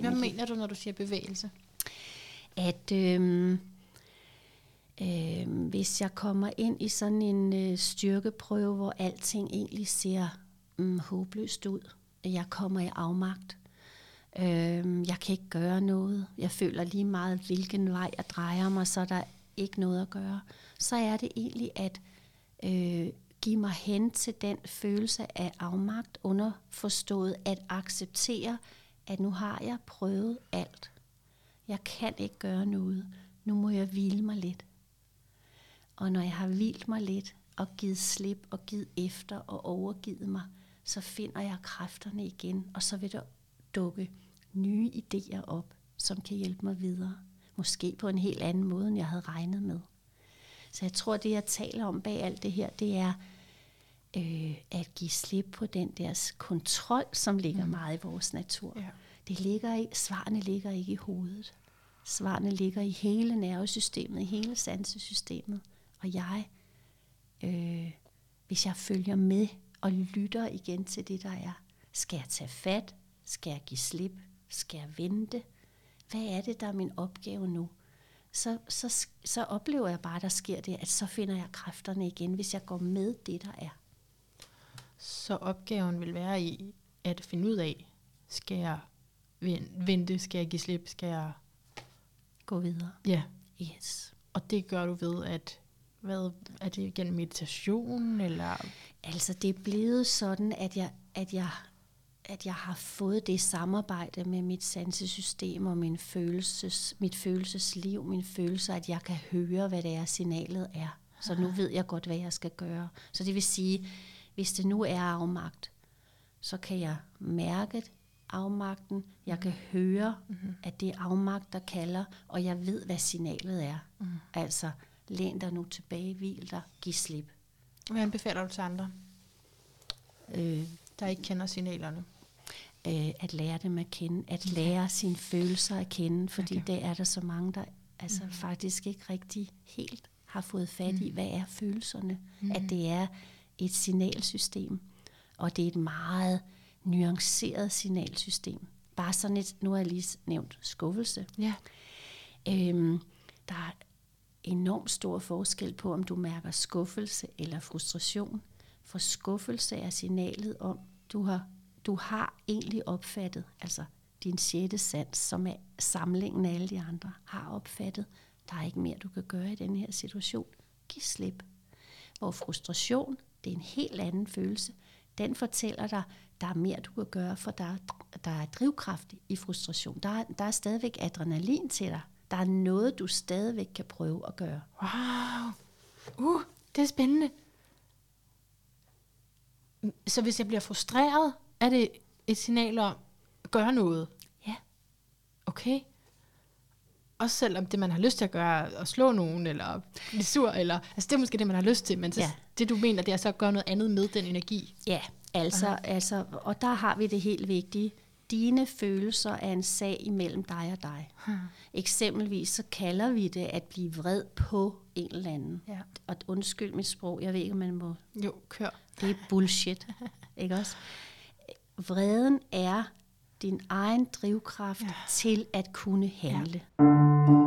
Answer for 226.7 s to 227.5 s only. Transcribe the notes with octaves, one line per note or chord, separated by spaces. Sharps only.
D3
D3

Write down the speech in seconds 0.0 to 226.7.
Hvad mener du, når du siger bevægelse? At øhm, øhm, hvis jeg kommer ind i sådan en øh, styrkeprøve, hvor alting egentlig ser mm, håbløst ud, jeg kommer i afmagt, øhm, jeg kan ikke gøre noget, jeg føler lige meget, hvilken vej jeg drejer mig, så er der ikke noget at gøre, så er det egentlig at øh, give mig hen til den følelse af afmagt, underforstået at acceptere, at nu har jeg prøvet alt. Jeg kan ikke gøre noget. Nu må jeg hvile mig lidt. Og når jeg har hvilt mig lidt og givet slip og givet efter og overgivet mig, så finder jeg kræfterne igen, og så vil der dukke nye idéer op, som kan hjælpe mig videre. Måske på en helt anden måde, end jeg havde regnet med. Så jeg tror, det jeg taler om bag alt det her, det er øh, at give slip på den der kontrol, som ligger mm. meget i vores natur. Ja. Det ligger i, svarene ligger ikke i hovedet. Svarene ligger i hele nervesystemet, i hele sansesystemet. Og jeg, øh, hvis jeg følger med og lytter igen til det, der er, skal jeg tage fat? Skal jeg give slip? Skal jeg vente? Hvad er det, der er min opgave nu? Så, så, så oplever jeg bare, at der sker det, at så finder jeg kræfterne igen, hvis jeg går med det, der er. Så opgaven vil være i at finde ud af, skal jeg vente, skal jeg give slip, skal jeg gå videre? Ja. Yes. Og det gør du ved, at hvad, er det gennem meditation? Eller? Altså det er blevet sådan, at jeg, at jeg, at jeg har fået det samarbejde med mit sansesystem og min følelses, mit følelsesliv, min følelser, at jeg kan høre, hvad det er, signalet er. Så nu ved jeg godt, hvad jeg skal gøre. Så det vil sige, hvis det nu er afmagt, så kan jeg mærke afmagten. Jeg kan høre, mm-hmm. at det er afmagt, der kalder, og jeg ved, hvad signalet er. Mm. Altså, læn dig nu tilbage, hvil dig, giv slip. Hvad anbefaler du til andre, øh, der ikke kender signalerne? Øh, at lære dem at kende, at lære sine følelser at kende, fordi okay. det er der så mange, der altså mm. faktisk ikke rigtig helt har fået fat i, mm. hvad er følelserne? Mm. At det er et signalsystem, og det er et meget nuanceret signalsystem. Bare sådan et, nu har jeg lige nævnt skuffelse. Ja. Øhm, der er enormt stor forskel på, om du mærker skuffelse eller frustration. For skuffelse er signalet om, du har, du har egentlig opfattet, altså din sjette sans, som er samlingen af alle de andre, har opfattet, der er ikke mere, du kan gøre i den her situation. Giv slip. Hvor frustration, det er en helt anden følelse. Den fortæller dig, der er mere, du kan gøre, for der, der er drivkraft i frustration. Der, der er stadigvæk adrenalin til dig. Der er noget, du stadigvæk kan prøve at gøre. Wow. Uh, det er spændende. Så hvis jeg bliver frustreret, er det et signal om at gøre noget? Ja. Okay. Også selvom det, man har lyst til at gøre, at slå nogen, eller blive sur, eller, altså det er måske det, man har lyst til, men så, ja. det du mener, det er så at gøre noget andet med den energi. Ja, altså, altså, og der har vi det helt vigtige dine følelser er en sag imellem dig og dig. Hmm. Eksempelvis så kalder vi det at blive vred på en eller anden. Ja. Og undskyld mit sprog, jeg ved ikke, om man må... Jo, kør. Det er bullshit, ikke også? Vreden er din egen drivkraft ja. til at kunne handle.